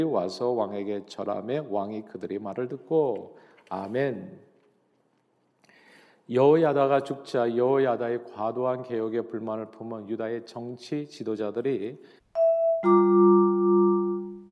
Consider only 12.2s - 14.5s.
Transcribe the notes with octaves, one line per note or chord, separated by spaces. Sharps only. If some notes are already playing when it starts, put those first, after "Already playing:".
E5
G3 F4 A#5 D6